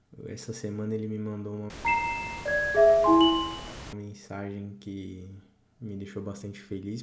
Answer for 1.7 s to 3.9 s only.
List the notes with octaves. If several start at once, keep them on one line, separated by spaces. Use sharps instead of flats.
A#5 C7 E7
D5 G#6
G#4 E5
E4 G#5 C6
F#7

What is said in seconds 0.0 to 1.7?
Essa semana ele me mandou uma